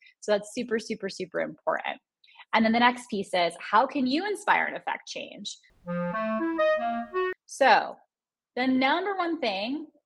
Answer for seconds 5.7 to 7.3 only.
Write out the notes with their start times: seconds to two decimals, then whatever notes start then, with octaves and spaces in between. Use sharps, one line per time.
5.86 F3
6.13 A3
6.40 E4
6.58 D#5
6.79 A#3
7.14 F#4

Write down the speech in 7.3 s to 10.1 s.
So the number one thing